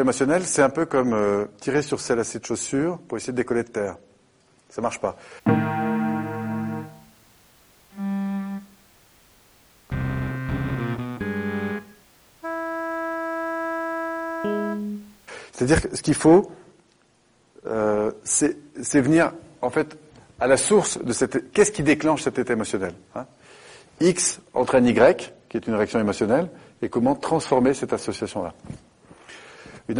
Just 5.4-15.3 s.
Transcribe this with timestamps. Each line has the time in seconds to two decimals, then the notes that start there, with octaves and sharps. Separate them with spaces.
5.46 A2 D#3
7.95 G3
9.92 E1 C2 C3
10.49 E1 C2 C#3
10.78 A#2
10.98 B2
11.21 G2 G#3
12.43 E4
14.44 G#3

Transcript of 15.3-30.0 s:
C'est-à-dire que ce qu'il faut, euh, c'est venir en fait à la source de cette. Qu'est-ce qui déclenche cet état émotionnel hein? X entraîne Y, qui est une réaction émotionnelle, et comment transformer cette association-là. Une